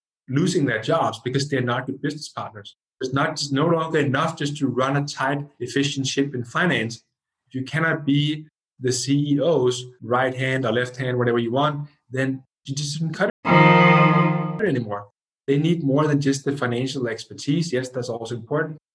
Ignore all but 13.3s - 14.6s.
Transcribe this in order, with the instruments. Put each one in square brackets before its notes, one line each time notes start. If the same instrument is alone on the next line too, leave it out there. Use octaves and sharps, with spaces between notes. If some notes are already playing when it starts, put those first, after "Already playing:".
[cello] D#3 F3